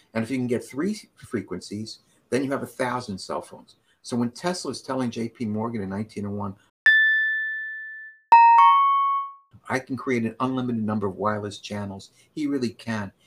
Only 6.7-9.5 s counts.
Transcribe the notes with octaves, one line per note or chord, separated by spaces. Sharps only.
A6
A#5
C#6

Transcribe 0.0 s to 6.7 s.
And if you can get three frequencies, then you have a thousand cell phones. So when Tesla is telling JP Morgan in 1901,